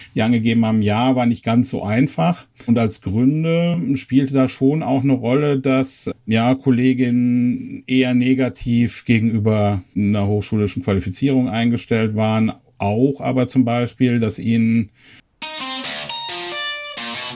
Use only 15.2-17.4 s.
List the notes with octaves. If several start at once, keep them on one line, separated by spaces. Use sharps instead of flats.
D#4
C4
D2
A#5
F3
D5
A#2
B2